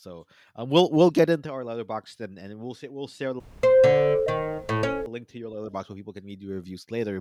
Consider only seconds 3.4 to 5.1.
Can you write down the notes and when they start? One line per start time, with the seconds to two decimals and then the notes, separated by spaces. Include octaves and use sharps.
3.63 C5
3.84 D3
4.28 D#3
4.69 A2
4.83 C#4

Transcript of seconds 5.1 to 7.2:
link to your Letterboxd so people can read your reviews later.